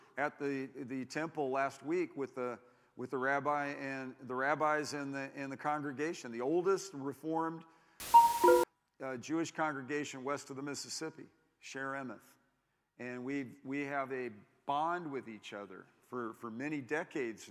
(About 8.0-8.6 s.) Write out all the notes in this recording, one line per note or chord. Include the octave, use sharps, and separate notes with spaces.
A#5
F4 B4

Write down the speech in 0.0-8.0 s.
at the, the temple last week with the, with the rabbi and the rabbis and the, and the congregation, the oldest Reformed